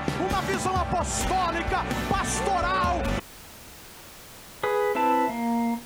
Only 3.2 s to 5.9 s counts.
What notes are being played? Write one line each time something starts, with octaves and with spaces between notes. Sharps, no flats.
G#4 B4
C4 E4 B4 A5
A#3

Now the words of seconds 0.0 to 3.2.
uma visão apostólica, pastoral,